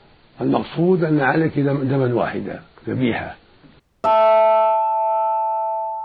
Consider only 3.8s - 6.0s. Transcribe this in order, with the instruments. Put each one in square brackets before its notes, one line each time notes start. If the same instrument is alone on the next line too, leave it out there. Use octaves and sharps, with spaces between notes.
[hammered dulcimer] E5 A5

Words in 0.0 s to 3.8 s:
المقصود أن عليك دما واحدا ذبيحة.